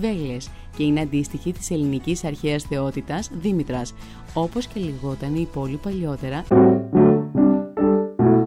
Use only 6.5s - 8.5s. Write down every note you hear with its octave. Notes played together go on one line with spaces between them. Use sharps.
A2 G3 C4 F#4
D3 F#3 A3
C3 G3 D4
G3 D4 A4
B2 A3 E4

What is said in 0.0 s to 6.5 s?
Βέλες και είναι αντίστοιχη της ελληνικής αρχαίας θεότητας Δήμητρας, όπως και λιγόταν η πόλη παλιότερα